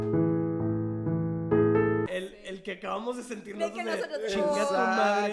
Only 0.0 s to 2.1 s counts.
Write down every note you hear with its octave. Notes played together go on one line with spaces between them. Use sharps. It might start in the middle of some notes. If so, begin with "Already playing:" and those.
Already playing: A2 G#4
E3
A2
E3
A2 G#4
A4